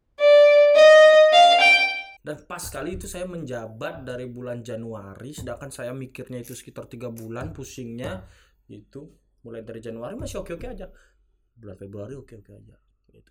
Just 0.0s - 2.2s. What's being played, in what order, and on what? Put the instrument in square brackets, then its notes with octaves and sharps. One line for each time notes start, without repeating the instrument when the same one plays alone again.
[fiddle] D5
D#5
F5
G5